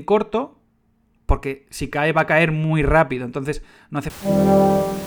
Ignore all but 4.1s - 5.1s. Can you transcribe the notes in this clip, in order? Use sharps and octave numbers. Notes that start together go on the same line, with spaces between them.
F2 D#3 G3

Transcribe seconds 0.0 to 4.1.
corto, porque si cae va a caer muy rápido. Entonces no hace